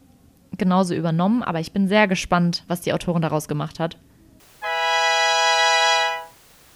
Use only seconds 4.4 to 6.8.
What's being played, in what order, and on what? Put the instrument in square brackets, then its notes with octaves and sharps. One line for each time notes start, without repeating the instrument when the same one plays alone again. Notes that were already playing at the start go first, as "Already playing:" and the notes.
[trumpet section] B4 E5 G#5 B5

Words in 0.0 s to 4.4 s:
genauso übernommen, aber ich bin sehr gespannt, was die Autorin daraus gemacht hat.